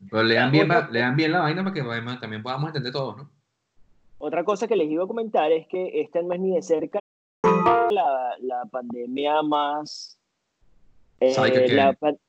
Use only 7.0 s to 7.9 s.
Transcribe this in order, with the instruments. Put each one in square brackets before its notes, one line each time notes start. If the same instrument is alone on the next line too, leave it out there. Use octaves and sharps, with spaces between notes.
[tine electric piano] F3 G3 [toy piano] F4 G4 [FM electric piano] A4 B5 D#6
[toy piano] F4 A#5 D6 [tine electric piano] A#4 [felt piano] F5